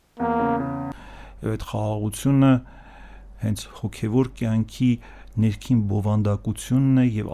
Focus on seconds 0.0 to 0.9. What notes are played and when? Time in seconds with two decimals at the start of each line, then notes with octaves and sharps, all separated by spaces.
0.19 E2 A#3
0.39 C#3
0.60 C#3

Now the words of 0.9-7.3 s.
եւ այդ խաղաղությունը հենց հոգեվոր կյանքի ներքին բովանդակությունն է եւ